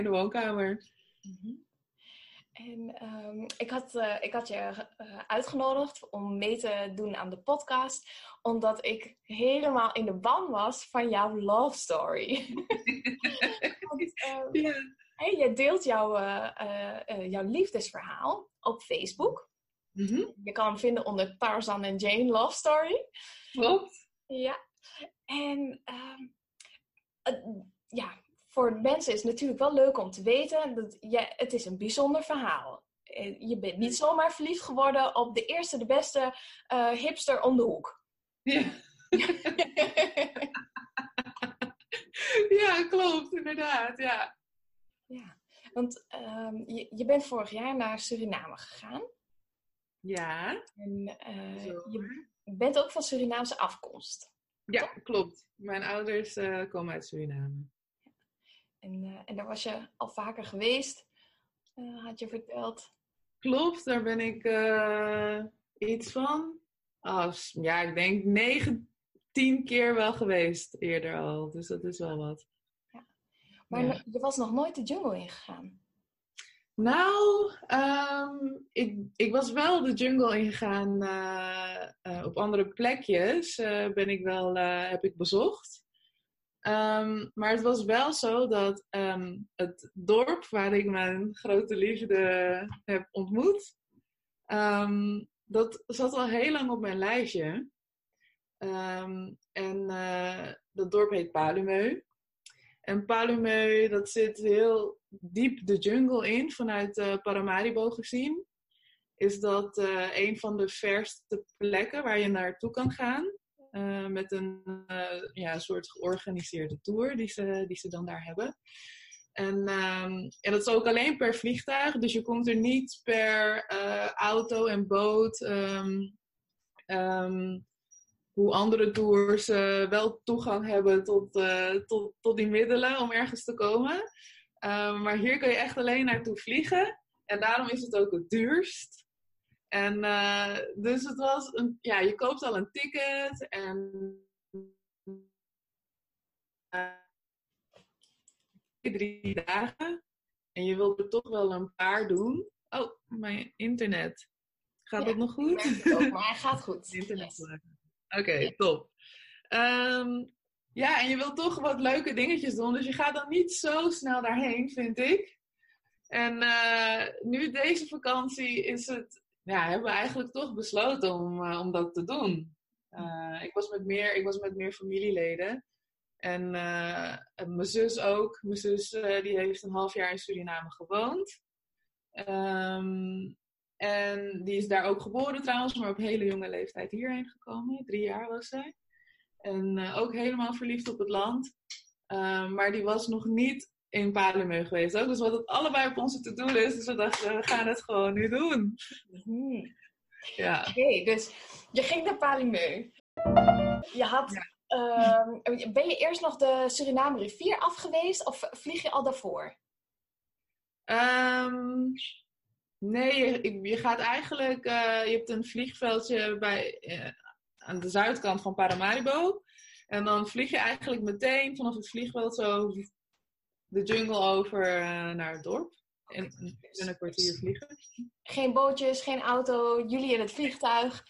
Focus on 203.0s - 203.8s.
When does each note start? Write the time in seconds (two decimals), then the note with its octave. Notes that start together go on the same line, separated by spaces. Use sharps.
203.17 E5
203.25 C2 A#2 G3 A#3 D5
203.36 F5
203.48 F5
203.58 D5